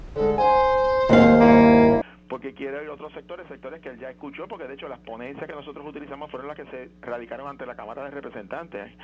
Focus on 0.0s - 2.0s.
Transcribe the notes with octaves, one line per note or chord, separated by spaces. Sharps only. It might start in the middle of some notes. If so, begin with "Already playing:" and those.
D3 G#3 A4
C5 G#5
D#2 F#3 G#3 A#3 F5
G2 A#3 E4 C#5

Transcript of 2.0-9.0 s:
porque quiere oír otros sectores, sectores que él ya escuchó, porque de hecho las ponencias que nosotros utilizamos fueron las que se radicaron ante la Cámara de Representantes.